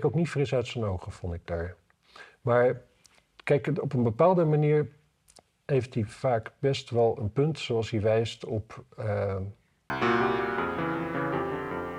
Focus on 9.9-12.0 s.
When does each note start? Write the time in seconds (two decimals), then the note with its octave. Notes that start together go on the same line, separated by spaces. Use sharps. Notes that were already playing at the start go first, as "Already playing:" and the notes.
Already playing: C2
10.01 A#2 F#4
10.20 C2 G4
10.39 A#2
10.58 F2 G#4
10.77 C#3 E3
10.95 F2
11.15 C#3 E3
11.32 F2 G4
11.51 D3
11.71 F2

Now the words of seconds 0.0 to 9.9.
ook niet fris uit zijn ogen, vond ik daar. Maar kijk, op een bepaalde manier heeft hij vaak best wel een punt, zoals hij wijst op. eh,